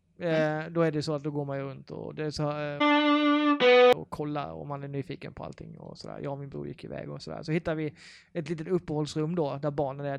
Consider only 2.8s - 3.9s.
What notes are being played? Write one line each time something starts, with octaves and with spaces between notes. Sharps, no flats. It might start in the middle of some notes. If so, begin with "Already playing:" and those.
Already playing: D4
B3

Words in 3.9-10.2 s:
och kollar om man är nyfiken på allting och sådär. Jag och min bror gick iväg och sådär. Så hittade vi ett litet uppehållsrum då, där barnen är.